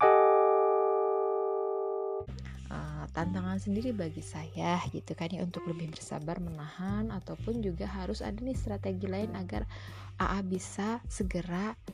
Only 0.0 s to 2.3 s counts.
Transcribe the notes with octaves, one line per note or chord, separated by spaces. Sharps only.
G4 A4 D#5 F#5 G#5 D6